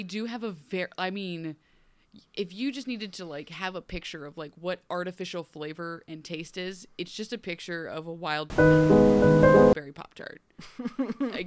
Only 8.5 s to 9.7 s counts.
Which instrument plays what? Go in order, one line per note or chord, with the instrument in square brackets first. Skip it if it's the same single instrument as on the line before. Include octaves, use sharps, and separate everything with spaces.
[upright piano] D#3 B4
G#3 B3
D#3 B4
C5
G#3 B3